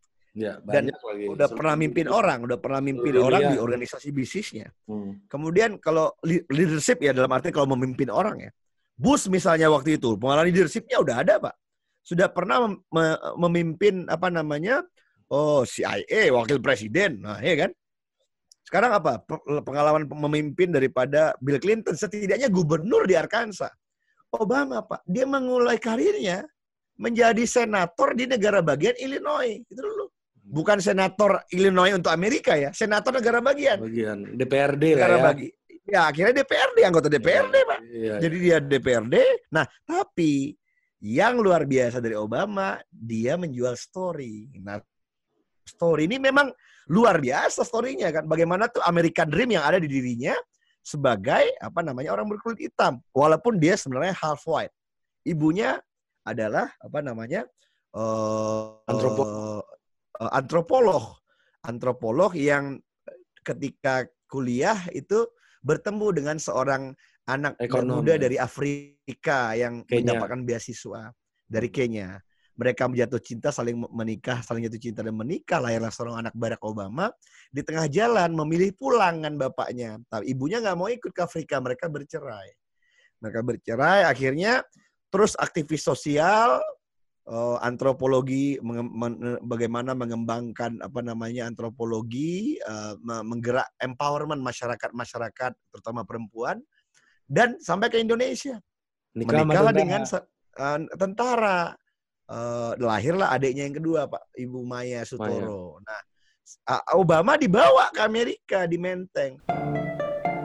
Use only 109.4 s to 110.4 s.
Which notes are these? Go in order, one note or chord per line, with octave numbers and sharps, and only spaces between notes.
D2 D3 F3 F5
E5
D5
D3 F3 F5